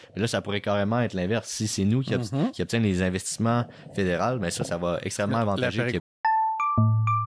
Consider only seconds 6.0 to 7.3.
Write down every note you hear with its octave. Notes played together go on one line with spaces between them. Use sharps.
A5
D6
A2
D6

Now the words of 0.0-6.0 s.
Mais là, ça pourrait carrément être l'inverse. Si c'est nous qui, qui obtiennent les investissements fédéraux, mais ça, ça va extrêmement La avantager le Québec.